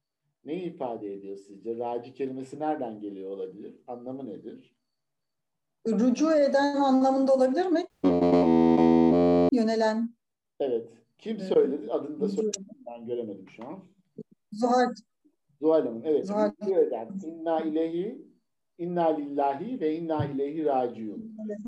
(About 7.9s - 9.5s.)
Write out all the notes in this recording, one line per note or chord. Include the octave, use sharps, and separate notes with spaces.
F#2
F2
F2
F2
E2
E2
F2